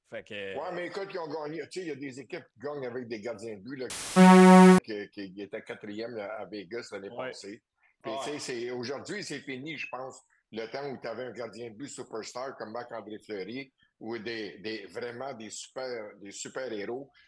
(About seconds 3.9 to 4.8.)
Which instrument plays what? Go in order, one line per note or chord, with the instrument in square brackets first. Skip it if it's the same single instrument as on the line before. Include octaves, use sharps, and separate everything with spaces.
[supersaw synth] F#3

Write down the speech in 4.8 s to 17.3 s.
qui, qui étaient quatrième à Vegas l'année Ouais. passée. Puis, Ouais. tu sais, c'est- aujourd'hui, c'est fini, je pense, le temps où tu avais un gardien de but superstar comme Marc-André Fleury ou des, des, vraiment des super, des super héros.